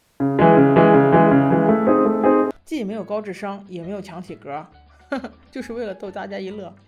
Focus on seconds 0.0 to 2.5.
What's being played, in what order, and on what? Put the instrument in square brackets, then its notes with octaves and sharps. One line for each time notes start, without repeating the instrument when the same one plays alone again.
[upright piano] C#3
E3 G#3
C#3
E3 G#3
C#3
E3 G#3
C#3
E3 G#3
A3
C4 D#4 G#4
A3
C4 D#4 G#4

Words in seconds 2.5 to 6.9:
既没有高智商，也没有强体格，呵呵，就是为了逗大家一乐。